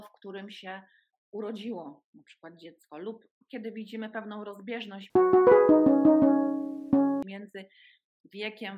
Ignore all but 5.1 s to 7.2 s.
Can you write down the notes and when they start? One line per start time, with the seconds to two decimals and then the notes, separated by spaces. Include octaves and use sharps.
5.15 F#4
5.33 F#4
5.47 B4
5.52 G#4
5.69 D#4
5.86 C#4
6.05 D#4
6.22 C#4
6.93 C#4